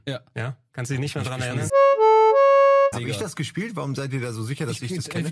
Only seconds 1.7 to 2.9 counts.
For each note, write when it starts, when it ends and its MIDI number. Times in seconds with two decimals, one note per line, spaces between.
1.73 1.92 73
1.97 2.30 69
2.32 2.86 73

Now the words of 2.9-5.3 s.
Habe ich das gespielt? Warum seid ihr da so sicher, dass ich, das ich kenne?